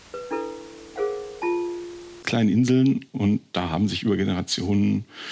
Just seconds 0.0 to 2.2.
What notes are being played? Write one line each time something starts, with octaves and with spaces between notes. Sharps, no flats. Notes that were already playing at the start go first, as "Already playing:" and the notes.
B4
D4 E4 A4 B4
G#4 A#4 C5 F5 F#5
F4 A5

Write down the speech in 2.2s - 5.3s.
kleinen Inseln und da haben sich über Generationen